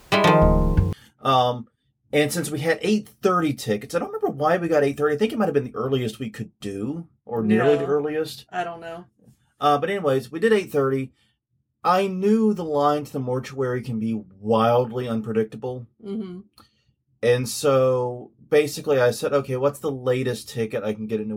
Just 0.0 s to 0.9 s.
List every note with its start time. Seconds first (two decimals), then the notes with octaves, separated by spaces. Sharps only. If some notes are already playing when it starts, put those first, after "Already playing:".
0.12 G3 G#3 E4
0.24 D#3 F3
0.42 D1
0.77 F#2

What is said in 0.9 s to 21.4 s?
Um, and since we had eight thirty tickets, I don't remember why we got eight thirty. I think it might have been the earliest we could do, or nearly Yeah. the earliest. I don't know. Uh, but anyways, we did eight thirty. I knew the line to the mortuary can be wildly unpredictable. mm-hmm. And so basically I said, okay, what's the latest ticket I can get at New